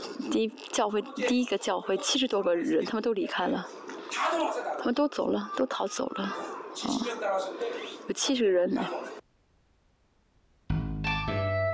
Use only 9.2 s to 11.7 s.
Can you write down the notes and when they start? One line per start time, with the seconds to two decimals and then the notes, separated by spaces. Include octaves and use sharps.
10.70 G#1
11.04 A5 D6
11.28 G2 E5